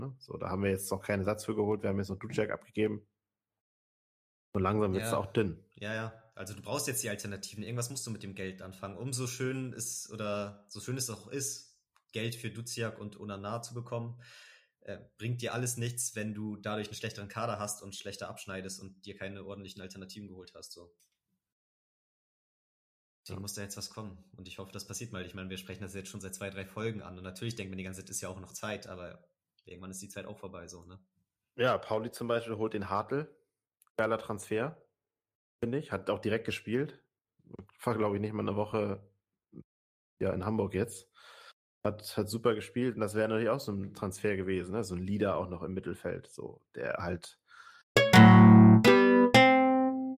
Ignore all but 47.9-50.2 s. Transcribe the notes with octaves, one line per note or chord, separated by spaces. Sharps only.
C#5
A2 F#3
G3 B3
C4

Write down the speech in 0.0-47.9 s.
Ne? So, da haben wir jetzt noch keinen Satz für geholt. Wir haben jetzt noch Ducek abgegeben. Und langsam wird es Ja. auch dünn. Ja, ja. Also du brauchst jetzt die Alternativen. Irgendwas musst du mit dem Geld anfangen. Umso schön ist, oder so schön es auch ist, Geld für Duziak und Onana zu bekommen, äh, bringt dir alles nichts, wenn du dadurch einen schlechteren Kader hast und schlechter abschneidest und dir keine ordentlichen Alternativen geholt hast. So. Deswegen muss da jetzt was kommen. Und ich hoffe, das passiert mal. Ich meine, wir sprechen das jetzt schon seit zwei, drei Folgen an. Und natürlich denken wir die ganze Zeit, ist ja auch noch Zeit, aber irgendwann ist die Zeit auch vorbei, so, ne? Ja, Pauli zum Beispiel holt den Hartl. Geiler Transfer, finde ich. Hat auch direkt gespielt. War, glaube ich, nicht mal eine Woche ja, in Hamburg jetzt. Hat, hat super gespielt. Und das wäre natürlich auch so ein Transfer gewesen, ne? So ein Leader auch noch im Mittelfeld. So, der halt,